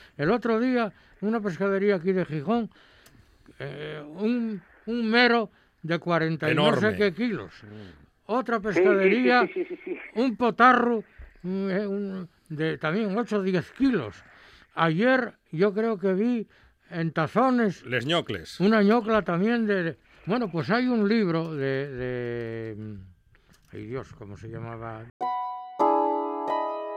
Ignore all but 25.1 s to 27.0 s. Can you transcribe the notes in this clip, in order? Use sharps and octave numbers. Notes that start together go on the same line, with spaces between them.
F#5 B5
D4 E4 G#4
D#5 B5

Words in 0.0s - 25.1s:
El otro día, una pescadería aquí de Gijón, eh, un, un, mero de 40 y no sé qué kilos. Otra pescadería, un potarro eh, de también 8 o 10 kilos. Ayer yo creo que vi en tazones. Les ñocles. Una ñocla también de... Bueno, pues hay un libro de... de ay Dios, ¿cómo se llamaba?